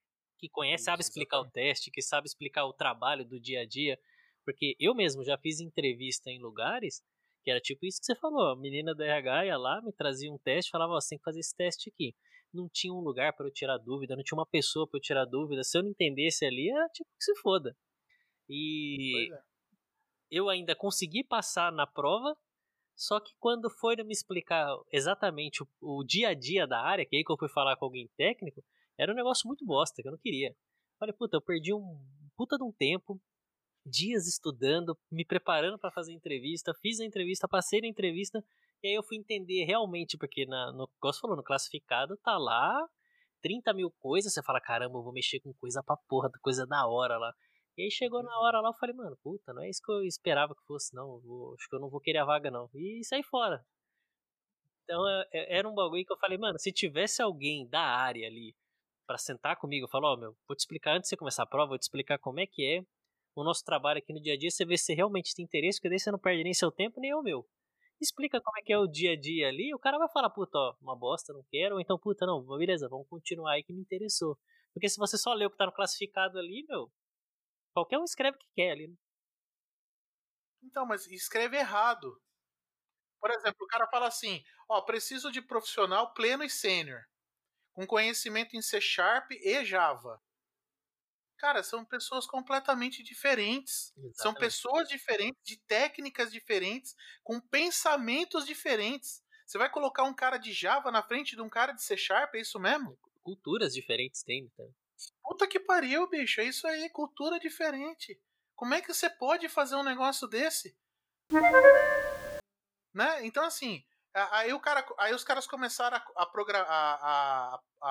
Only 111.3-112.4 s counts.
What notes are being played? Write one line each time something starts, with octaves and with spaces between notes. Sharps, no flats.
D#4
F5
C5
C#5
D5